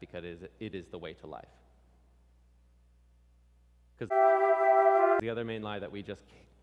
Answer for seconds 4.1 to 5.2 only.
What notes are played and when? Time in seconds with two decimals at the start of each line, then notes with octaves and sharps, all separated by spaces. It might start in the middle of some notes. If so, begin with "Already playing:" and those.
Already playing: G4 E5
4.19 E4
4.56 G4
4.94 F4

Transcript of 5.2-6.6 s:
the other main lie that we just